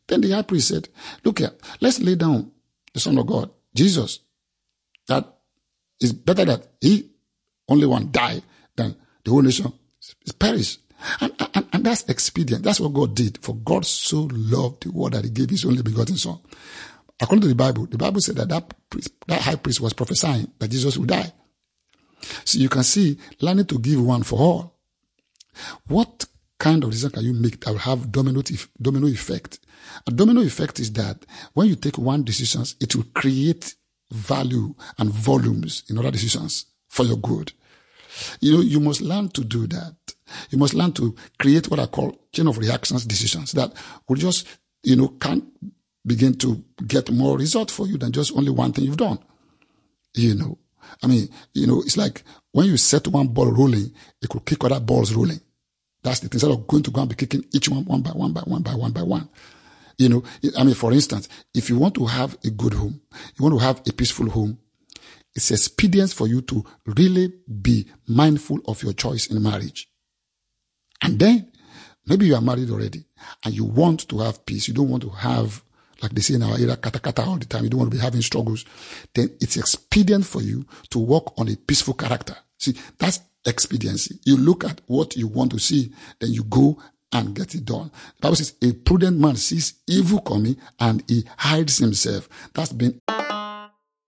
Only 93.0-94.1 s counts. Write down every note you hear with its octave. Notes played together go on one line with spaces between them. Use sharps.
A3
D4
G#3